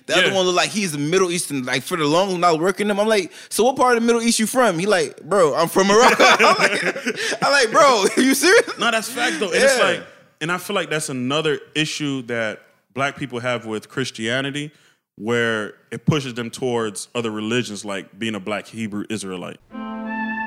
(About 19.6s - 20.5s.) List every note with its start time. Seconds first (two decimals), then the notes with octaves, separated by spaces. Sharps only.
19.72 A3 C4
20.08 A5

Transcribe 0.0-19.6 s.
The Yeah. other one look like he's a Middle Eastern. Like for the long when I was working them, I'm like, so what part of the Middle East you from? He like, bro, I'm from Morocco. I'm like, I'm like, bro, you serious? No, that's fact though. And it's like, and I feel like that's another issue that black people have with Christianity, where it pushes them towards other religions, like being a black Hebrew Israelite.